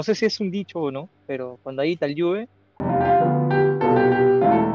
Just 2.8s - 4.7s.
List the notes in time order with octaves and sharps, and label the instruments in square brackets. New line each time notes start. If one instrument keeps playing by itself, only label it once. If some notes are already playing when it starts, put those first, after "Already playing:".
Already playing: [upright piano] F1 E2 C3 G3
[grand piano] F4
G4
F4
[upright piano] D2 D3 F3 B3 F4
[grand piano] G4
[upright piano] C2 B2 B3 F4 [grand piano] A4
[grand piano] G4
G4
[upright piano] E1 E2 B2 A3 E4 [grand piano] F4
[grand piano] A4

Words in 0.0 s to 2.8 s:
No sé si es un dicho o no, pero cuando hay Ital Juve,